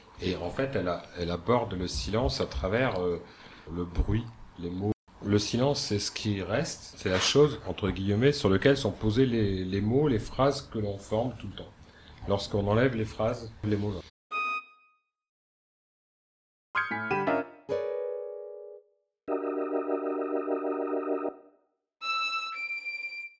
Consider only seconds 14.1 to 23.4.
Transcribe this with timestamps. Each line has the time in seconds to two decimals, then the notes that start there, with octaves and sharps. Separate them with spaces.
14.32 D#6
16.75 C6 D#6 F6 G6 G#6 C#7
16.91 A2 G#5 B6
17.11 D3 G3 G4 B5 D#7 E7
17.27 C#4 D4 F4 A#4 D#5 E5
17.69 G#4 A#4 B4 C#5 D5
19.28 D4 F#4 G4 A#4 D#5 E5
22.04 E6
22.56 D7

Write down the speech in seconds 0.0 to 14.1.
Et en fait, elle, aborde le silence à travers euh, le bruit, les mots. Le silence, c'est ce qui reste, c'est la chose, entre guillemets, sur lequel sont posés les mots, les phrases que l'on forme tout le temps. Lorsqu'on enlève les phrases, les mots.